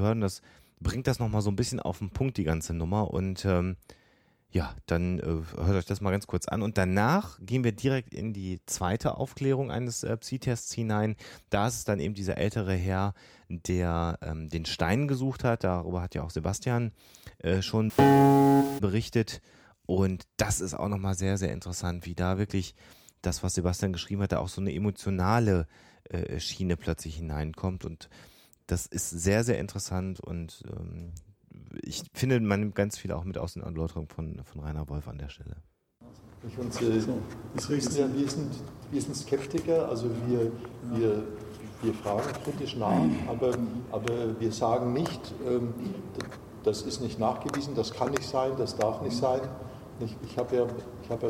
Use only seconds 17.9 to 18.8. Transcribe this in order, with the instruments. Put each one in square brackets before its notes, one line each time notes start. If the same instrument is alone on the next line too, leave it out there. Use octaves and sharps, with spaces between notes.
[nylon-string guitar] C#3